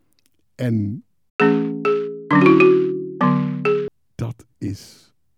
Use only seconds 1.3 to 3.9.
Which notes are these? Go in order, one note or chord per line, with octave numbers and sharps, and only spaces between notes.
E3 A3 C#4 G#4
G#4
D3 F#3 C#4 D4
F#4
E4
F#4
D3 F#3 B3
G#4